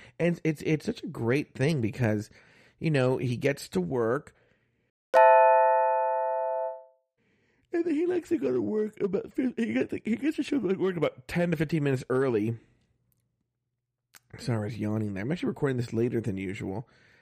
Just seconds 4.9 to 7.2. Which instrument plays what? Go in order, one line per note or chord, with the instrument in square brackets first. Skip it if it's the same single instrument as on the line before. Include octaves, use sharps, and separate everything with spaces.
[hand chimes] C5 E5 A5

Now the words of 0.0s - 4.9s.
and it's it's such a great thing because, you know, he gets to work,